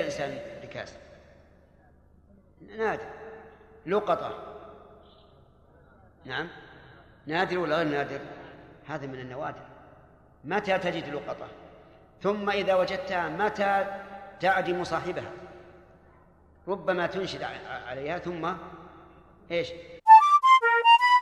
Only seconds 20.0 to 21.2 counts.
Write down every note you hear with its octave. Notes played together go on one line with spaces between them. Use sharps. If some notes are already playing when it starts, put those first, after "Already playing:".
A5
D6
C6
A#4
A#5
B5